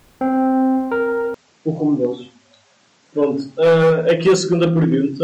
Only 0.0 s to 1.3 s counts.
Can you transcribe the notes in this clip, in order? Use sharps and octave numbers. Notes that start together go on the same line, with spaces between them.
C4
A#4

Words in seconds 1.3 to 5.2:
o rumo deles. Pronto, uh, aqui a segunda pergunta